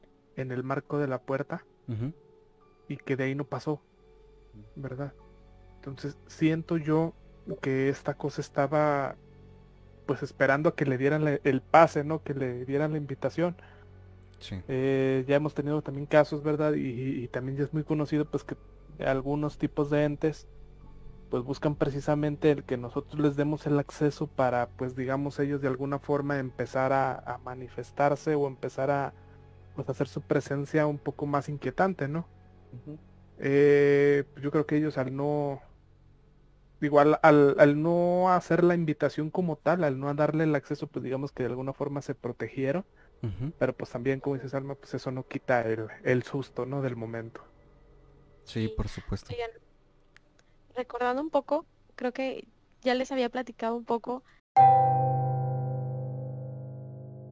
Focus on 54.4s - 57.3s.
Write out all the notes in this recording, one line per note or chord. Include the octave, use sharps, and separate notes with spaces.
G#1 C3 B4 G5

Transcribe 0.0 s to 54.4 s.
en el marco de la puerta y que de ahí no pasó, ¿verdad? Entonces siento yo que esta cosa estaba pues esperando a que le dieran el pase, ¿no? Que le dieran la invitación. Sí. Eh, ya hemos tenido también casos, ¿verdad? Y, y, también ya es muy conocido pues que algunos tipos de entes pues buscan precisamente el que nosotros les demos el acceso para pues digamos ellos de alguna forma empezar a, manifestarse o empezar a pues hacer su presencia un poco más inquietante no eh, pues, yo creo que ellos al no igual al, al, no hacer la invitación como tal al no darle el acceso pues digamos que de alguna forma se protegieron. Pero pues también como dices Alma pues eso no quita el, el susto no del momento. Sí por supuesto. recordando un poco, creo que ya les había platicado un poco